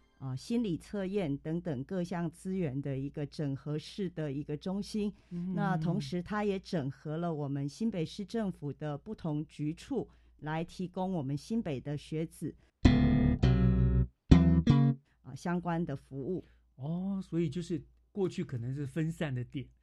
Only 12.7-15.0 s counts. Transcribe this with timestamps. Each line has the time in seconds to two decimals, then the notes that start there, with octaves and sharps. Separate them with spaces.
12.85 D1 C#2 A2 B3
13.42 B1 C3 F#3
14.31 D#2 E3 F#3 C4
14.67 C#3 A#3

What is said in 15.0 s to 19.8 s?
啊相关的服务。哦，所以就是过去可能是分散的点，